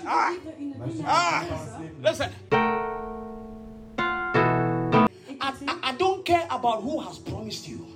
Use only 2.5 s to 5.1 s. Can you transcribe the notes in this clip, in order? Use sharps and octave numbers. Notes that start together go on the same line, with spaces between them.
A3 A#4 F#5 G5
F4 F5 F#5
B2 E3 F#4 A4
D#3 A3 B3 G5